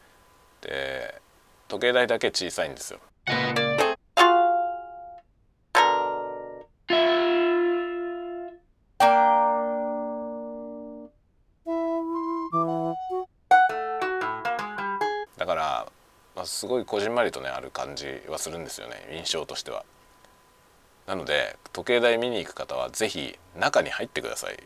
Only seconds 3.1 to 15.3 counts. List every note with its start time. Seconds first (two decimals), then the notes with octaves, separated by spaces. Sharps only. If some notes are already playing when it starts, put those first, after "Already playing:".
3.27 C#2 A#2 B4 D#5 F#5
3.56 A#3 D5
3.78 A3 C4 G#4 A4
4.17 F4 F#4 G#4 F5
5.75 B2 D3 A#4
6.90 F4 E5
9.00 A#3 D4 G5
11.66 E4 E5
12.14 C6
12.52 E3 D6
12.67 F#5
13.10 F#4
13.51 F#5
13.69 A3
14.01 F#4
14.21 A2
14.45 A#3
14.59 G#3
14.78 G3
15.01 G#4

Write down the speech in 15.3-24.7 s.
だから、まあ、すごいこじんまりとねある感じはするんですよね。印象としては。なので時計台見に行く方は是非中に入ってください。